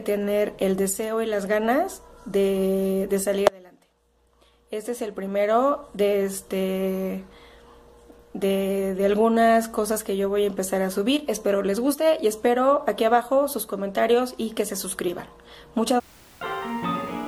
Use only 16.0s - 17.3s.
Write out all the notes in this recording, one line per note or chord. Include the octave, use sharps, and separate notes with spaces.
G4 A4 C5 F5
A#3 A#5
F3 C#4 A5 D#6
A#3 C4 G#4 C#5
A#3 B3 D4 E4 G#4